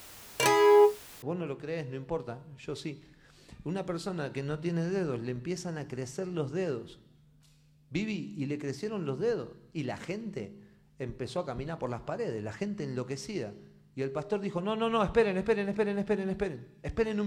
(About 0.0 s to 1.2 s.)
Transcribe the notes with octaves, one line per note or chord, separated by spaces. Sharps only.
E4 G#4 A#4